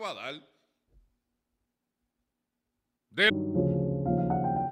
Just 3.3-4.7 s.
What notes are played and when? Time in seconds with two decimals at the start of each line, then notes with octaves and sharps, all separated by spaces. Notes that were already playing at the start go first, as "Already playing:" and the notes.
Already playing: G2 D#3 F#3
3.54 D2 C#3 F3
4.06 D#2 C#3 F3 F5
4.17 F5
4.30 F#5
4.44 G5
4.56 G5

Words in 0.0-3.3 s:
va a dar. De